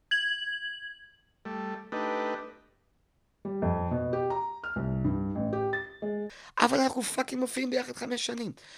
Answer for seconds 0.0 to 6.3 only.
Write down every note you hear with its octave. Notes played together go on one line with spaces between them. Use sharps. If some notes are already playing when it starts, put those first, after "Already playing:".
G#6 F#7
G3 A3
A3 D4 D#4 G4 B4
G3
F2
B2
G4
A#5
F6
C2
G2
A1
G4
A6
G#3